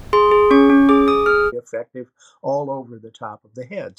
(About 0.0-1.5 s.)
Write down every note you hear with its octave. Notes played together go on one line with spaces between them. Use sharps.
G#4 C6
G#4
C#4 C#6
C#4
G#4 D6
G#4 D#6
G#4 F6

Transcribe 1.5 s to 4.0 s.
effective all over the top of the head.